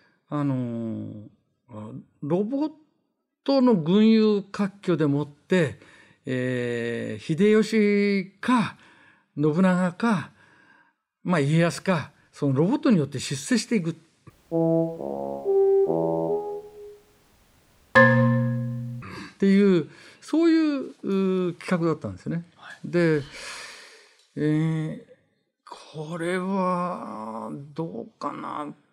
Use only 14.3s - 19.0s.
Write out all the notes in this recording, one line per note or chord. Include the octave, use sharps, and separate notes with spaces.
E3
C#2
G4
E2
G#4
B2 A#3 C5 C6 G#6 A6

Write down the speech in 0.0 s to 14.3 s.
あの、ロボットの群雄割拠でもって、えー、秀吉か、信長か、まあ家康か、そのロボットによって出世していくっ